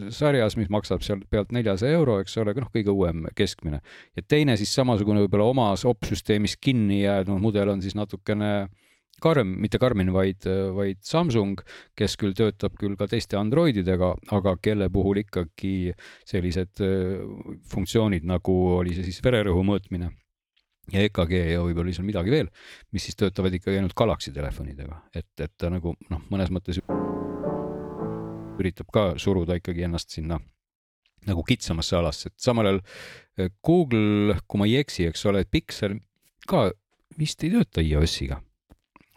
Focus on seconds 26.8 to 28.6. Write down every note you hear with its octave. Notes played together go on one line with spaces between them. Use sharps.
F#2 D3 F3 G#3 C4
D#2 D#3 F#3 A3 D4
A2 E3 A3